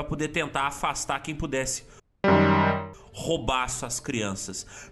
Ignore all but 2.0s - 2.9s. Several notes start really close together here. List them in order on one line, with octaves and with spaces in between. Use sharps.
G3 F#2 D#3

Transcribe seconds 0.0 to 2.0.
poder tentar afastar quem pudesse